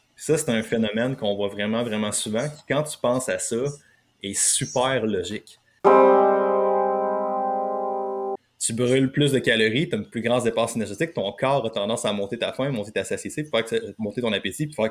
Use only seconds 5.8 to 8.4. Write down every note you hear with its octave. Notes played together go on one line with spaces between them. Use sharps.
G3 G#3 C4